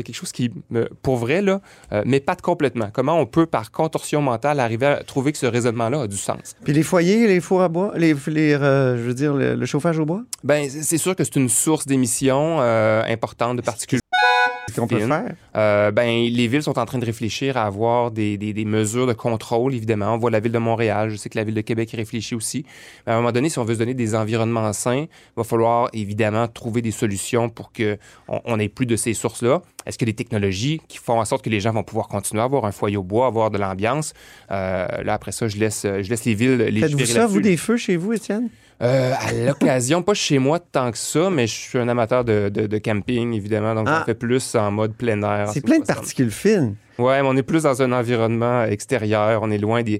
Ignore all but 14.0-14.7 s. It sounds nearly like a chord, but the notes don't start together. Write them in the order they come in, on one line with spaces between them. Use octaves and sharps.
F#5 G#5 B4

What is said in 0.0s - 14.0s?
Il y a quelque chose qui, pour vrai, là, euh, m'épate complètement. Comment on peut, par contorsion mentale, arriver à trouver que ce raisonnement-là a du sens? Puis les foyers, les fours à bois, les, les, euh, je veux dire, le, le chauffage au bois, Ben, c'est sûr que c'est une source d'émissions euh, importante de particules